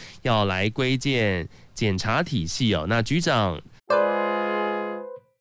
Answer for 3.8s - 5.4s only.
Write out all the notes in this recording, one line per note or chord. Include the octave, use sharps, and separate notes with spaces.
G#3 F4 G#4 B4 C5 D5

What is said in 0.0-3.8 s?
要来归建检察体系哦。那局长